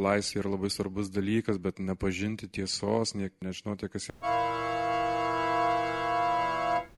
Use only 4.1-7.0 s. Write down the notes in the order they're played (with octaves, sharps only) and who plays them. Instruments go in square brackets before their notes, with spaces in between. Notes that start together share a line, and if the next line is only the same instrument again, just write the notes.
[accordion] A#2 E3 E4 F5 C#6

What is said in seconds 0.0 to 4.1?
laisvė yra labai svarbus dalykas, bet nepažinti tiesos, ne, nežinoti, kas